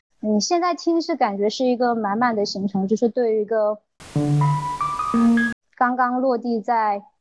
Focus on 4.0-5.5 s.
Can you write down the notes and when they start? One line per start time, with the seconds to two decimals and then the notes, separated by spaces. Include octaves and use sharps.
4.16 D3
4.41 B5
4.81 D6
4.99 D#6
5.14 A#3
5.37 G#6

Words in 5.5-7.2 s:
刚刚落地在。